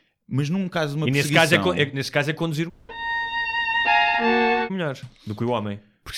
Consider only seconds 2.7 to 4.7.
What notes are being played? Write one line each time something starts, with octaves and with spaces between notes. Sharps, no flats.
A#5
F5 G#5
A#3 F#4 A5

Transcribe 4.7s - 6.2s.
melhor do que o homem. Porque